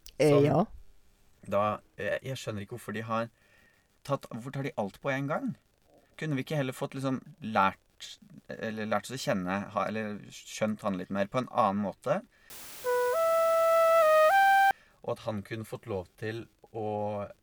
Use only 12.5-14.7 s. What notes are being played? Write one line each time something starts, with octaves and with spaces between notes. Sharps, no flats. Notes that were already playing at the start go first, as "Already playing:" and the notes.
B4
E5
D#5
G5